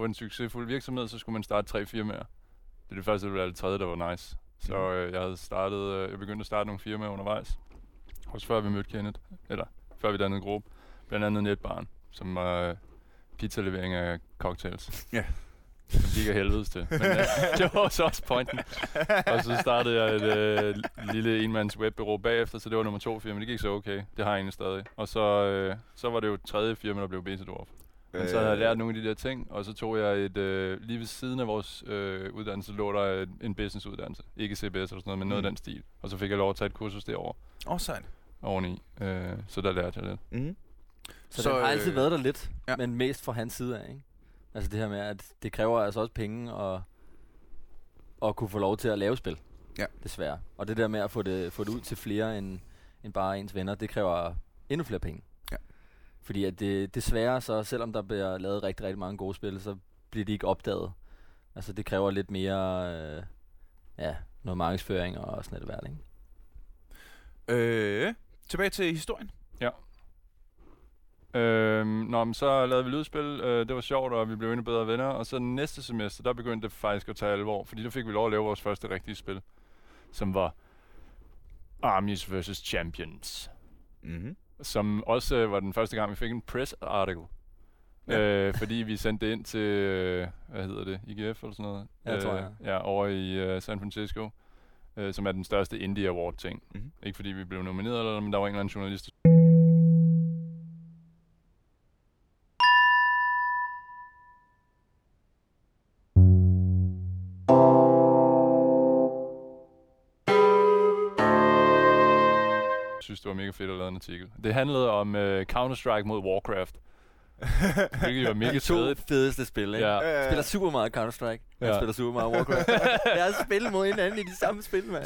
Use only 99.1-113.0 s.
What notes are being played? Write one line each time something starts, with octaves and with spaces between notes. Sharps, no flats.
E3
B5 A6
F#2
C3 E3
G3 G4 G#4 B4
D2 A2 C5 D#5